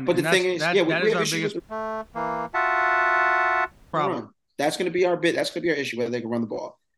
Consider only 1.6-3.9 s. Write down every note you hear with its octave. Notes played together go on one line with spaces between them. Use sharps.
A3
E3 A#3
F4 F#4 E5 F#5 A5